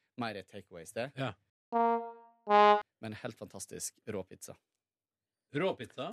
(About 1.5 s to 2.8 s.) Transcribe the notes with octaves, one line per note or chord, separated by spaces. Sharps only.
A#3
G#3